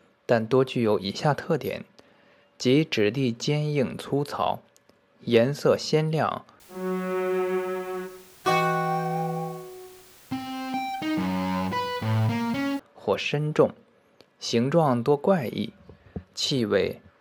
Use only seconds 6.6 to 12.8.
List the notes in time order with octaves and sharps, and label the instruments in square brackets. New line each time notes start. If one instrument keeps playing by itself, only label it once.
[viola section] F#3
[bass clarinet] E3 [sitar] F#4 [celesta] D#5 C#6 D6 [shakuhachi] G5
[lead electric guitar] C4
G5
D#4
F#2
B4
A2
A#3
C#4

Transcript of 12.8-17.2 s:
或深重，形状多怪异，气味